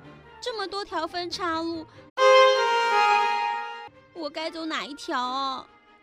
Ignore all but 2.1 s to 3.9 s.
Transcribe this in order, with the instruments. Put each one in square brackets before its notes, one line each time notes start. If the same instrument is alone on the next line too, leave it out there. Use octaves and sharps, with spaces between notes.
[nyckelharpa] G#4 [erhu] C5
[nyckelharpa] A#4
[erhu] G#4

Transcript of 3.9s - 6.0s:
我该走哪一条啊？